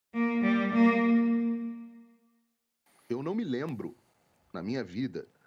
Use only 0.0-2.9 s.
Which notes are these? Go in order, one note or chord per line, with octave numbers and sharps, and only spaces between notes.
A#3
G3
A#3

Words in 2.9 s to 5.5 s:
eu não me lembro, na minha vida,